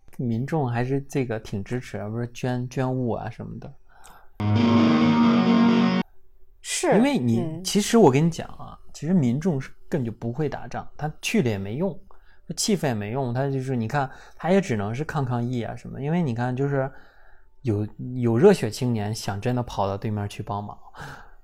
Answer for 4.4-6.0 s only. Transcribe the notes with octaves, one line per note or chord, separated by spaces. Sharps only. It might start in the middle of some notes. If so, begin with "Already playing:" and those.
Already playing: G#2
A#3
D#4
A#3
F#3
A#3
F#3